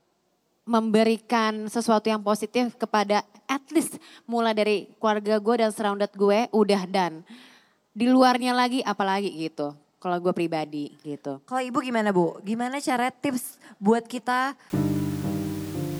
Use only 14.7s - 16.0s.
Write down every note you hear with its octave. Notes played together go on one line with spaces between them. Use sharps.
G2 D3 G3 D#4
G2 D#3 G3
D3 F3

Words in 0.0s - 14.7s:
memberikan sesuatu yang positif kepada at least mulai dari keluarga gue dan surrounded gue udah dan di luarnya lagi apalagi gitu kalau gue pribadi gitu Kalau ibu gimana bu? Gimana cara tips buat kita